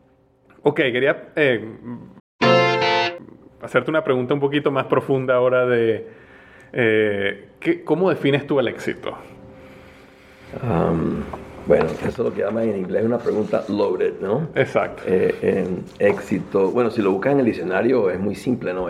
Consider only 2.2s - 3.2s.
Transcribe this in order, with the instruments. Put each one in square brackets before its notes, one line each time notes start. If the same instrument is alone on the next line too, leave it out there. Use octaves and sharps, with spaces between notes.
[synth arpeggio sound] C3 F#3 A#3 [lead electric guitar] F4 [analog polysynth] A4 [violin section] C5
[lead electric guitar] F4 A#4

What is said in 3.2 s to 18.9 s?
hacerte una pregunta un poquito más profunda ahora de eh, ¿qué, ¿cómo defines tú el éxito? Um, bueno, eso es lo que llaman en inglés una pregunta loaded, ¿no? Exacto. Eh, en éxito, bueno, si lo buscas en el diccionario es muy simple, ¿no?